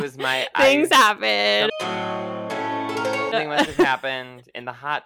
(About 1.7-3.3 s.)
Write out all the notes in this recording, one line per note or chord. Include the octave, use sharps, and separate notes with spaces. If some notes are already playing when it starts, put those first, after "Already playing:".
Already playing: D#5
A2 F#3 C4
A2 A3 C#4
A4
A#4
C5
C#5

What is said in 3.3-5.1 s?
Something must have happened in the hot